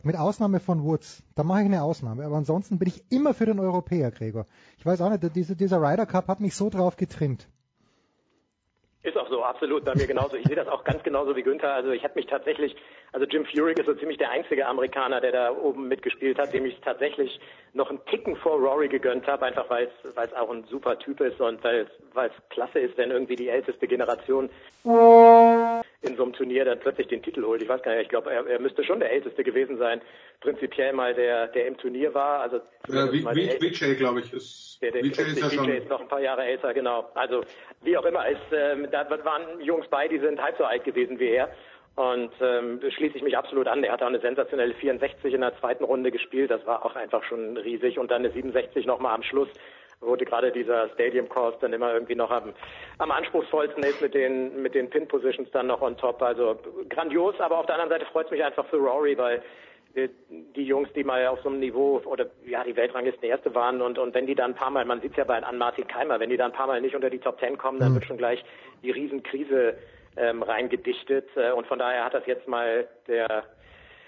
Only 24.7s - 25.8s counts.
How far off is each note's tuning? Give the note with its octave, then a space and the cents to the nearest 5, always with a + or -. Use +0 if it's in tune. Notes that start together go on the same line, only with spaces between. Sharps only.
A#3 -15